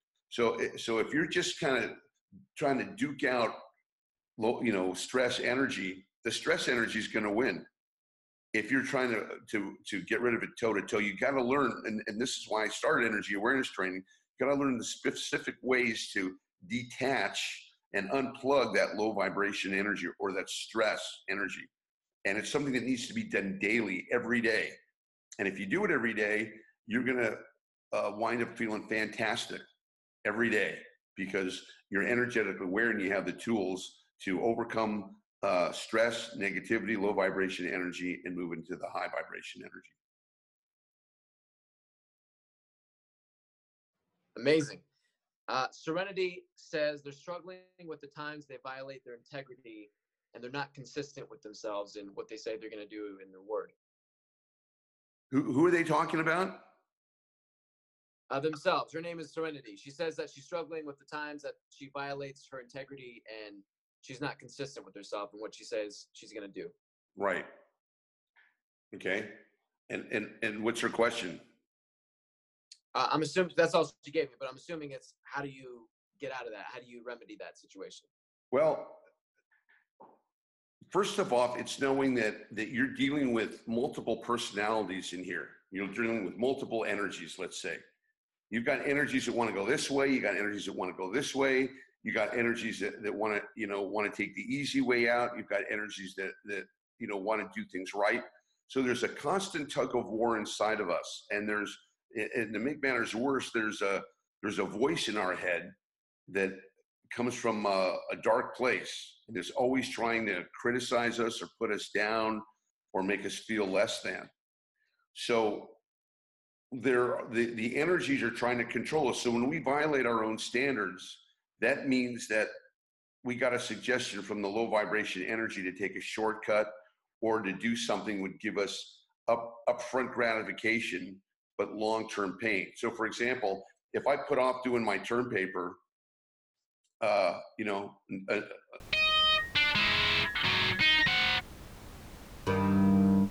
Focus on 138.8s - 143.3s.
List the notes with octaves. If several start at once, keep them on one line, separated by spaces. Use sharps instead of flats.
D#5
D4
G#3 E4
G#2 F#3
D#4
C4 F#5
G2 D#3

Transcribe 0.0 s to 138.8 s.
So, eh, so if you're just kind of trying to duke out, low, you know, stress energy, the stress energy is going to win. If you're trying to to to get rid of it toe to toe, you got to learn, and, and this is why I started energy awareness training You got to learn the specific ways to detach and unplug that low vibration energy or that stress energy. And it's something that needs to be done daily, every day. And if you do it every day, you're going to uh, wind up feeling fantastic every day because you're energetically aware and you have the tools to overcome uh, stress, negativity, low vibration energy, and move into the high vibration energy. Amazing. Uh, Serenity says they're struggling with the times they violate their integrity and they're not consistent with themselves in what they say they're going to do in their word. Who, who are they talking about? Uh, themselves. Her name is Serenity. She says that she's struggling with the times that she violates her integrity and she's not consistent with herself and what she says she's going to do. Right. Okay. And and and what's your question? Uh, I'm assuming that's all she gave me, but I'm assuming it's how do you get out of that? How do you remedy that situation? Well, first of all, it's knowing that that you're dealing with multiple personalities in here. You're dealing with multiple energies, let's say. You've got energies that want to go this way, you got energies that want to go this way, you got energies that, that want to, you know, want to take the easy way out, you've got energies that that you know want to do things right. So there's a constant tug of war inside of us. And there's and to make matters worse, there's a there's a voice in our head that comes from a, a dark place and is always trying to criticize us or put us down or make us feel less than. So there the, the energies are trying to control us. So when we violate our own standards, that means that we got a suggestion from the low vibration energy to take a shortcut or to do something would give us up upfront gratification but long-term pain. So for example, if I put off doing my term paper, uh, you know, uh,